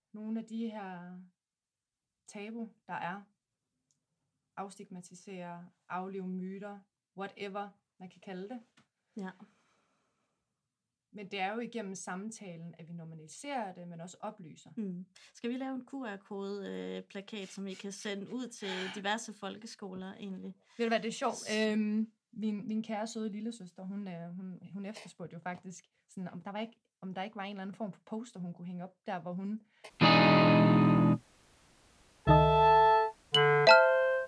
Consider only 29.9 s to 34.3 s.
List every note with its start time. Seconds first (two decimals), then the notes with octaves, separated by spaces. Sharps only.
30.01 B2 E3 G#3 D4 D#4 G#4
32.27 C#2 D#3 A4 D#5 E5 A5
33.34 D3 F#7
33.67 C5 E5 A5 F6